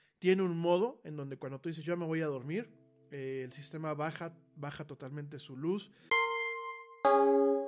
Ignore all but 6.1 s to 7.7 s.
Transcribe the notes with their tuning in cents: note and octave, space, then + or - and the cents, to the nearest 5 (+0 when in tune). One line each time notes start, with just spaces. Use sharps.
A#4 -20 C6 +5
C#4 +0 G#4 -25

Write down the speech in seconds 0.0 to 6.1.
Tiene un modo en donde cuando tú dices yo me voy a dormir, eh, el sistema baja, baja totalmente su luz,